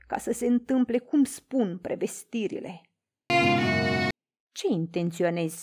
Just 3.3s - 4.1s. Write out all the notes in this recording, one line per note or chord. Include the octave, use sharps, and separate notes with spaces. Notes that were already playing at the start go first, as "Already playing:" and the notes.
Already playing: A#2 C#3 F4
G#2 B2
F#2 A#2 F#4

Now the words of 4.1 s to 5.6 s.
Ce intenționezi